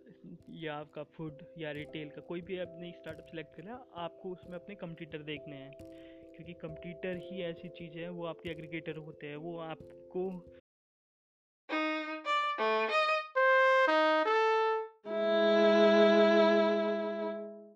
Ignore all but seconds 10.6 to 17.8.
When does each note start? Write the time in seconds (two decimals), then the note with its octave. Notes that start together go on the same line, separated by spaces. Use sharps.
11.70 D#4
12.26 D5
12.58 A3
12.91 D#5
13.37 C5
13.88 D#4
14.26 A4
15.09 G#3 E4